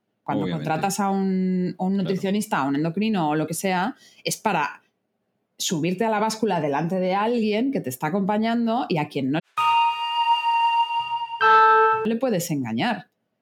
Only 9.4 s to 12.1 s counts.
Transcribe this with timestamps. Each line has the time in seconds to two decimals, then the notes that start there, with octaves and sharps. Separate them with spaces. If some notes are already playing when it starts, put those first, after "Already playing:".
9.58 A#5 D#6
11.41 A4 A5 E6 G6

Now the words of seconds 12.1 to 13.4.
le puedes engañar